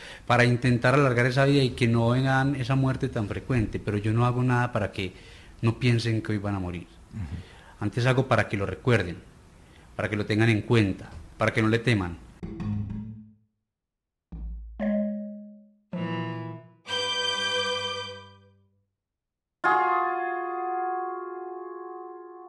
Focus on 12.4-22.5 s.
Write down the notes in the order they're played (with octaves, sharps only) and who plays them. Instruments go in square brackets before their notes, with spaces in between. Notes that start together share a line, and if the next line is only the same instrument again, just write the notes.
[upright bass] E3
G#2
D1
A2
[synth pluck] A1
G#3 C#5 D#5
[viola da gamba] A#2 E3 [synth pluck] F3
[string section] G2 B4 D6 G6
[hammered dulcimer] F4 F#4 G#4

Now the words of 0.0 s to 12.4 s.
para intentar alargar esa vida y que no vengan esa muerte tan frecuente. Pero yo no hago nada para que no piensen que hoy van a morir. Antes hago para que lo recuerden, para que lo tengan en cuenta, para que no le teman